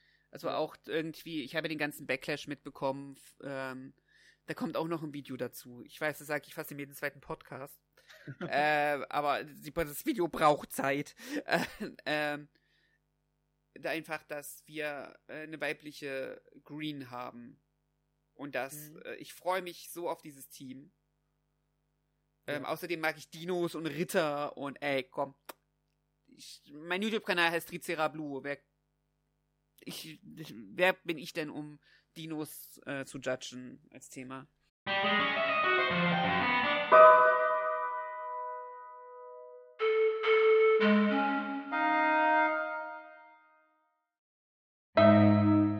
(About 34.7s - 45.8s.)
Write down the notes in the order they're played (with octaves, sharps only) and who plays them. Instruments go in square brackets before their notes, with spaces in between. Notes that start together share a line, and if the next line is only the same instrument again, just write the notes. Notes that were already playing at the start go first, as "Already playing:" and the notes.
[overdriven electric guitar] G3
G#3
C#4
E5
D#5
F#4
C5
F3
G5
F#2
B3
D4
[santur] B4 D#5 D6
[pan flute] A4
A4
G#3
C#4
[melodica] D#4 D#5 F5
[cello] G#2 [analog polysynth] D#4 [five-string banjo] E5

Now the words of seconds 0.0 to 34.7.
Also auch irgendwie, ich habe den ganzen Backlash mitbekommen, ähm, da kommt auch noch ein Video dazu. Ich weiß, das sage ich fast in jedem zweiten Podcast. äh, aber das Video braucht Zeit. Äh, äh, einfach, dass wir äh, eine weibliche Green haben. Und das, mhm. äh, ich freue mich so auf dieses Team. Ähm, ja. Außerdem mag ich Dinos und Ritter und ey, komm. Ich, mein YouTube-Kanal heißt Tricera Blue. Wer ich, wer bin ich denn, um Dinos äh, zu judgen als Thema?